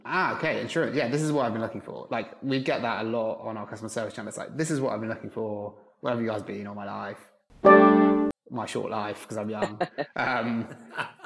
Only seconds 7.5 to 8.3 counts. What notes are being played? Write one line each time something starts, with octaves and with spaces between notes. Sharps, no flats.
G3 A3 D4 G4 D5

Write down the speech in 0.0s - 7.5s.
Ah, okay, insurance. Yeah, this is what I've been looking for. Like, we get that a lot on our customer service channel. It's like, this is what I've been looking for. Where have you guys been all my life?